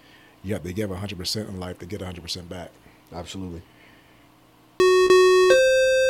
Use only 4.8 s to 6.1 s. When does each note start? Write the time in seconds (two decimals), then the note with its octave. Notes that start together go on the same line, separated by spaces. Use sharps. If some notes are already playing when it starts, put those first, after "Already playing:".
Already playing: F#4
5.10 F#4
5.50 C5